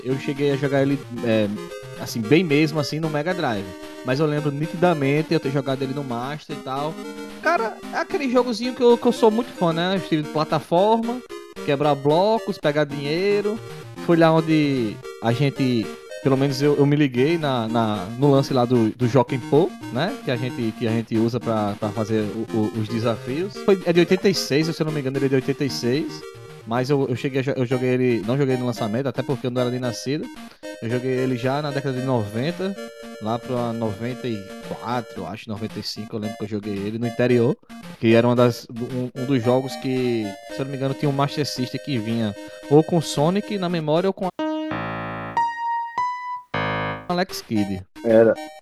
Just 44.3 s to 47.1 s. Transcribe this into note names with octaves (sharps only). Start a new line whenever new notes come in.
D#4
A1
A#5
B5
G#1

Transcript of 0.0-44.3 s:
eu cheguei a jogar ele, é, assim, bem mesmo assim no Mega Drive. Mas eu lembro nitidamente eu ter jogado ele no Master e tal. Cara, é aquele jogozinho que eu, que eu sou muito fã, né? Estilo de plataforma, quebrar blocos, pegar dinheiro. Foi lá onde a gente, pelo menos eu, eu me liguei na, na, no lance lá do, do Po, né? Que a gente, que a gente usa pra fazer o, o, os desafios. Foi, é de 86, se eu não me engano, ele é de 86. Mas eu, eu cheguei, eu joguei ele, não joguei no lançamento, até porque eu não era nem nascido. Eu joguei ele já na década de 90, lá pra 94, acho, 95, eu lembro que eu joguei ele no interior, que era uma das, um, um dos jogos que, se eu não me engano, tinha um Master System que vinha ou com Sonic na memória ou com